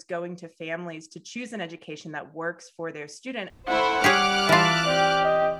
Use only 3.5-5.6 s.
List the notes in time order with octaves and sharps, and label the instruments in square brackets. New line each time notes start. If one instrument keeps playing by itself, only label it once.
[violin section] A3 E4 C5 [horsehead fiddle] F#5
[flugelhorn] G3 [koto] G4 G#4 C#5 [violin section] D6 F6 F#6
[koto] E3 F4 [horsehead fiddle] E5 A5
[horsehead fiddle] C4 G4 [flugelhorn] D5
[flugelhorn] D#5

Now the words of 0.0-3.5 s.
going to families to choose an education that works for their student